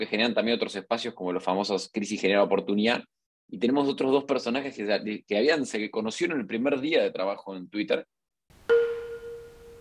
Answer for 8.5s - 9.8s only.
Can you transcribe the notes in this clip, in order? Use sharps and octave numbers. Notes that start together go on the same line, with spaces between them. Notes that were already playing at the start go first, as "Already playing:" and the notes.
A#4